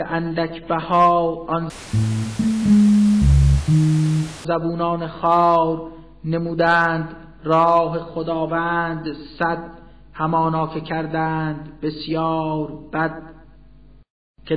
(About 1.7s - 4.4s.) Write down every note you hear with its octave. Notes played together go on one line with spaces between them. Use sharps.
A2
A3
G#3
C#2
D#3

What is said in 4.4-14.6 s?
زبونان خار. نمودند راه خداوند صد همانا که کردند بسیار بد که